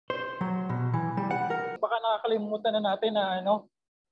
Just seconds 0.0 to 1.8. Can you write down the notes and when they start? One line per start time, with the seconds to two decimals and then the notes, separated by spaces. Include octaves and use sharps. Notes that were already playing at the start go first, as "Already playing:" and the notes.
0.10 C5
0.41 F#3
0.69 B2
0.94 E3
1.17 G3
1.31 F#5
1.50 A#4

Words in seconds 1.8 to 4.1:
baka nakakalimutan na natin na ano,